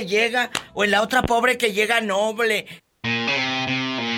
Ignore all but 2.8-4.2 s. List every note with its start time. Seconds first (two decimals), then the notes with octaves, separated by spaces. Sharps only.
3.05 A#2
3.27 C#3
3.36 C3
3.67 C3
3.98 A#2